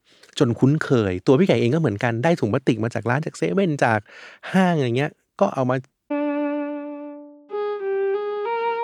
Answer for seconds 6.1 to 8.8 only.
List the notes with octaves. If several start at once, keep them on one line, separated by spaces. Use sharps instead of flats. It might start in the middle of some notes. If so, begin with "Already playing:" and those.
Already playing: D4
G#4
G4
G#4
A#4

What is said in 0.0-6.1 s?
จนคุ้นเคย ตัวพี่ไก่เองก็เหมือนกันได้ถุงพลาสติกมาจากร้านจากเซเว่นจากห้างอะไรเงี้ย ก็เอามา